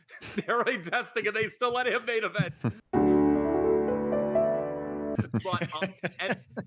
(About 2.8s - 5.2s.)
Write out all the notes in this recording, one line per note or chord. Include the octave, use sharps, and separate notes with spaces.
D2 D3 F#3 F#4
D4
E4
F#4
A4
B4
D5
E5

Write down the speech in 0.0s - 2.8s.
steroid testing, and they still let him main event.